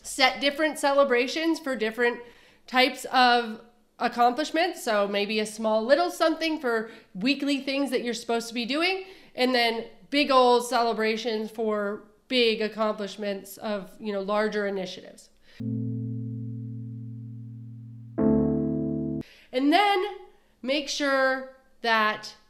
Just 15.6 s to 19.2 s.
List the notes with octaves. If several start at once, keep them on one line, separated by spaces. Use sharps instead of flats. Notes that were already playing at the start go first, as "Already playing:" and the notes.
Already playing: A#2 A3 C4
D2 D3 A3 C4 E4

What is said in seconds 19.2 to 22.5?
And then make sure that